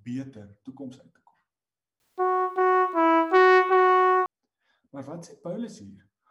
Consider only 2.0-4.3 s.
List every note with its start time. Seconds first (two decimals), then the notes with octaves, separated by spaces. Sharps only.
2.19 F#4
2.57 F#4
2.95 E4
3.33 F#4
3.72 F#4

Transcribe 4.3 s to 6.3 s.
Maar wat sê Paulus hier?